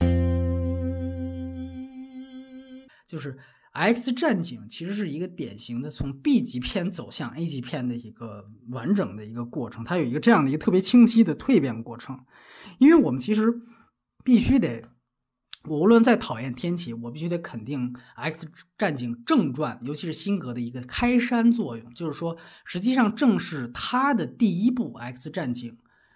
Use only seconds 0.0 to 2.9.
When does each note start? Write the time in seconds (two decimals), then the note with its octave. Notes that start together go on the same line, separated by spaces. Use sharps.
0.01 F2 C4